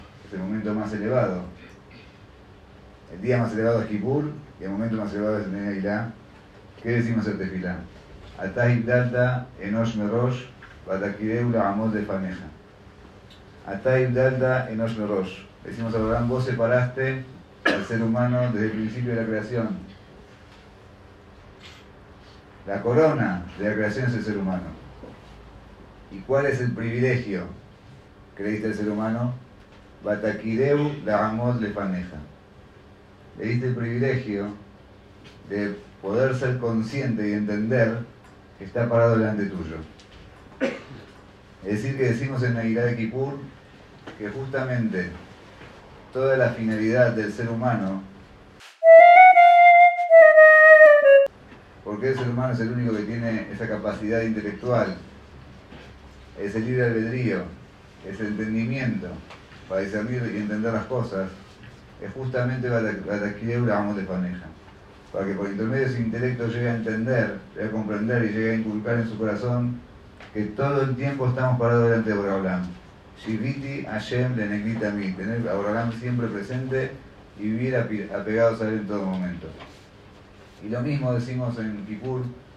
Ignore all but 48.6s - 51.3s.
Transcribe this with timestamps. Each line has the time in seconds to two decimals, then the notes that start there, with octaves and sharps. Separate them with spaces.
48.84 E5
49.00 F5
49.16 F#5
49.34 F5
50.10 E5
50.22 D#5
50.35 D#5
50.87 D5
51.03 C#5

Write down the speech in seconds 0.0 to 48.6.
es el momento más elevado. El día más elevado es Kippur y el momento más elevado es el Aguilá. ¿Qué decimos en Tefilá? Atahib Dalta Enosh Merosh Batakireu la de Faneja. Atahib Dalta Enosh Merosh. Decimos a Abraham, vos separaste al ser humano desde el principio de la creación. La corona de la creación es el ser humano. ¿Y cuál es el privilegio que le diste al ser humano? Batakireu la le paneja. Le diste el privilegio de poder ser consciente y entender que está parado delante tuyo. Es decir, que decimos en la ira de Kippur que justamente toda la finalidad del ser humano,